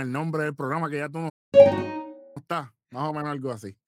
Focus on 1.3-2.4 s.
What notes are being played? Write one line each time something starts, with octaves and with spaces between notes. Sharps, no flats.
C#5
G5
D#4
F#4
D#4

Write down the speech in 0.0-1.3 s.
el nombre del programa que ya tú no